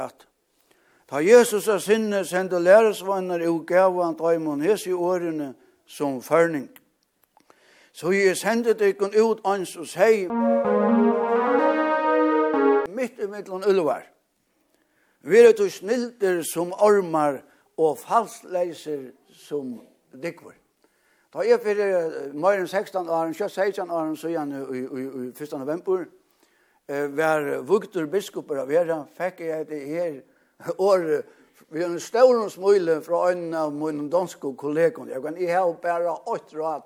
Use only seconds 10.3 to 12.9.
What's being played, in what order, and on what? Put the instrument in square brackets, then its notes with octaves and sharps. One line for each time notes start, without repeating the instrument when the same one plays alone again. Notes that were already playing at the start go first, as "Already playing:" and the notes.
Already playing: [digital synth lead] A#3
[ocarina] C#5
[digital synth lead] G#3 [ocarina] B4
[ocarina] A#4
[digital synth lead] A#3
[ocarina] G#4
[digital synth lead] G#3 [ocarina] A#4
[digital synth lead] A#3 [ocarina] A#4
[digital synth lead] B3
[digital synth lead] C#4 [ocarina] B4
[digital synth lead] D#4 [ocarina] C#5
[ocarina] D#5
C#5
B4
A#4
[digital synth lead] C#4 [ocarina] G#4 A#4